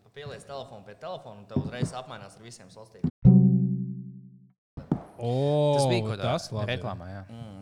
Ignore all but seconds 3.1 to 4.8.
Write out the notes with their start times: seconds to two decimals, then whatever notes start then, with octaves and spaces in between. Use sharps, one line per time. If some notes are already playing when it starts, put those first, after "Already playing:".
3.25 C3 F#3 G3